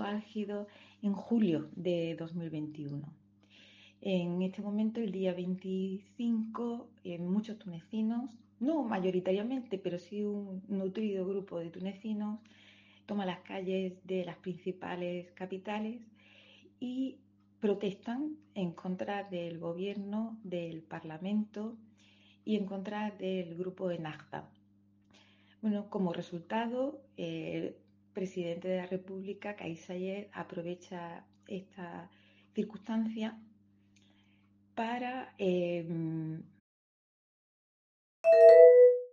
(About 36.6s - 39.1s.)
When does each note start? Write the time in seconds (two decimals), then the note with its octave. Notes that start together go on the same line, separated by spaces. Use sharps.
38.24 E5
38.32 A#4
38.41 E5
38.49 B4